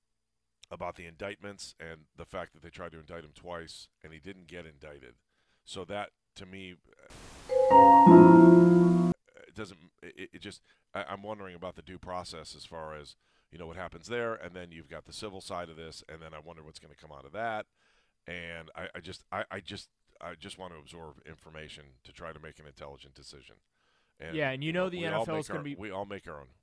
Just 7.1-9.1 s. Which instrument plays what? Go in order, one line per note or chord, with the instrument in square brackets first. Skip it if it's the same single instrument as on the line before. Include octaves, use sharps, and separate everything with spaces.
[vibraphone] B4 C5 G#5
[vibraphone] C#4 F5 [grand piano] A#5
[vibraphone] A5 C#6
[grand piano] F3 E4 [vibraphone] B3 F4 C#6